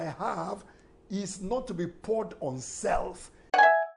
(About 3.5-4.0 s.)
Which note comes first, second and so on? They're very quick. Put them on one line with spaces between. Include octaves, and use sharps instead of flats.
F#5 G#5 E5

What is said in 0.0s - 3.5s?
have is not to be poured on self,